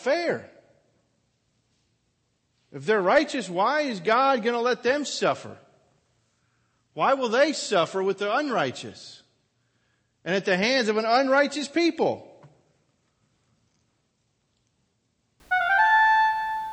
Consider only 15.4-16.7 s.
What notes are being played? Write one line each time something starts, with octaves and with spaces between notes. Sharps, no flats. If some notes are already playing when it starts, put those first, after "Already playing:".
F#5
F5
G5
A5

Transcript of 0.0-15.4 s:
fair. If they're righteous, why is God going to let them suffer? Why will they suffer with the unrighteous? And at the hands of an unrighteous people?